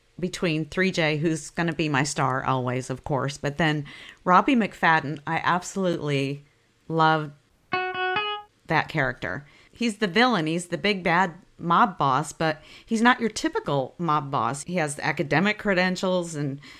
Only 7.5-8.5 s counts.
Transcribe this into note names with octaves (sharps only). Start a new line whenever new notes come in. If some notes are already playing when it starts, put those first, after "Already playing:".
F#4
F#4
G#4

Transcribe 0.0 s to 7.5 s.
between 3J, who's going to be my star always, of course, but then Robbie McFadden, I absolutely love